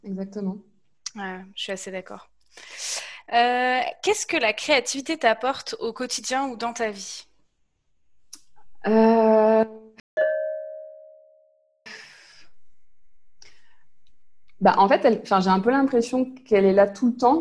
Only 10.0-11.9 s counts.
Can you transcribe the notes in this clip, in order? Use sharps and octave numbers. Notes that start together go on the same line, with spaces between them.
C#5 D#5